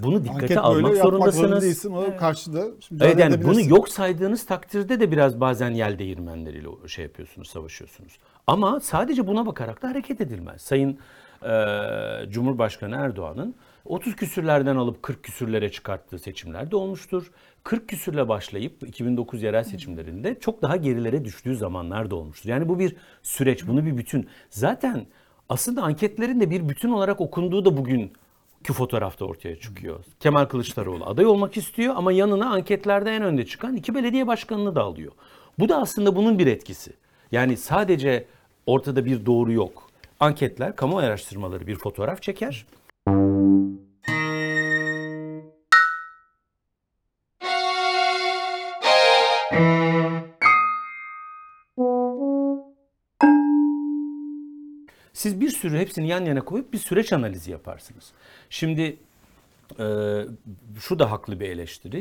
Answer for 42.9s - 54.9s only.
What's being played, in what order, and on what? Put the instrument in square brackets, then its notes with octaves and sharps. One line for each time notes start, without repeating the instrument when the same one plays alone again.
[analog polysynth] G2
[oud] D#3 [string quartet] A#6
[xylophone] E6 F#6 A#6
[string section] F#4 F5
A#4 C5 D#5 F5 G5 G#5
E3
[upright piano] D#6 C7 C#7
[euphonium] B3
C#4
[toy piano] D4 A#5